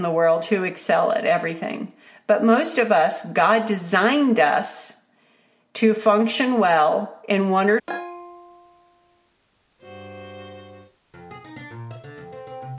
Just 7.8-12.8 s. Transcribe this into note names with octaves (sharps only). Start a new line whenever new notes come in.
F4 G#5
G2 F#4 C5
F2
G#4
D#4
D4
A#2
E5
D3
F2
C4
C4
C3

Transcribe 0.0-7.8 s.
the world who excel at everything. But most of us, God designed us to function well in one or